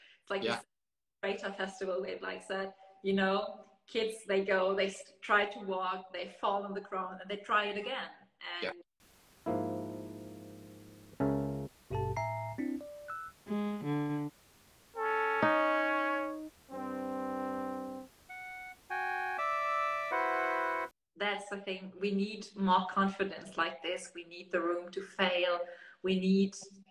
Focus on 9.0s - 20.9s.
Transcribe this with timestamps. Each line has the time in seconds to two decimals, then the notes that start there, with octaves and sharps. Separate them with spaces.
9.46 G#2 F3 A#3 E4
11.20 C#2 C#3 C#4 A#4 E5 A5
11.90 G#1 G2 B2 G4 A4 A5
12.16 A2 E5 G#5 A#5 C7
12.58 C4 D4 E4
12.81 D5
13.08 E6 F#6
13.48 G#3
13.85 D3
14.97 C#4 A4
15.42 D#4 C#5
16.71 G2 C4
18.29 F#5
18.90 F#4 G5 G#5
19.38 D5 E5 D6 E6
20.11 E4 F#4 B4 C5 F#5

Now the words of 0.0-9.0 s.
it's like yeah. Creator Festival, they've like said, you know, kids, they go, they try to walk, they fall on the ground and they try it again. And yeah